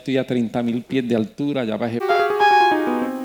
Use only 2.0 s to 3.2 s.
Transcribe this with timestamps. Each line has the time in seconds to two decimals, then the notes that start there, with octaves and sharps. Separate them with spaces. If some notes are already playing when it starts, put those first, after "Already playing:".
Already playing: F#4 G4
2.09 G#4 F5
2.19 G#4
2.30 G#4
2.40 G4 G#5
2.51 F#4
2.60 F4
2.72 D#4
2.87 B3
3.02 C4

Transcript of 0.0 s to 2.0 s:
estoy a 30 mil pies de altura, ya bajé